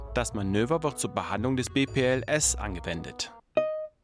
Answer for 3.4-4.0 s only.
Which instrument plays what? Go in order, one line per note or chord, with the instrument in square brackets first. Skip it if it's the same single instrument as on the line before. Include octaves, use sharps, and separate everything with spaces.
[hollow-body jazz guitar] D#5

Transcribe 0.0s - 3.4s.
Das Manöver wird zur Behandlung des BPLS angewendet.